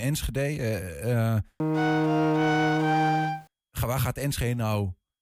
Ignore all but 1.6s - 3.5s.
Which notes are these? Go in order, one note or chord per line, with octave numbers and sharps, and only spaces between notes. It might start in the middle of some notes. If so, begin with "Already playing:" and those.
Already playing: D#3
F#5
F5
F#5
G5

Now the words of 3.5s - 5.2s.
waar gaat Enschede nou